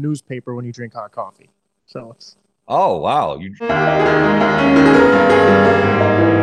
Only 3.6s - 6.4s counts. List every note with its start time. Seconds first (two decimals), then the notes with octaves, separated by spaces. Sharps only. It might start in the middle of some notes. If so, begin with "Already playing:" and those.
Already playing: A#3
3.69 D#2
3.76 G4
3.87 D#4
3.99 G#4
4.06 D#3
4.24 G#3
4.40 D#2
4.58 C#4
4.76 D#3
4.86 G#4
4.94 B3 A#4
5.12 G2
5.29 G2 G#4
5.47 G3
5.65 A#3
5.83 G#2
6.00 D#4
6.18 E3